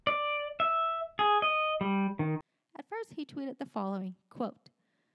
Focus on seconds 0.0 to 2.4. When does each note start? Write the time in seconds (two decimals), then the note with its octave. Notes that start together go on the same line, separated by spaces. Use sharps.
0.07 D5
0.60 E5
1.19 G#4
1.42 D#5
1.81 G3
2.19 D#3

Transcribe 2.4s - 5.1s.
At first, he tweeted the following quote,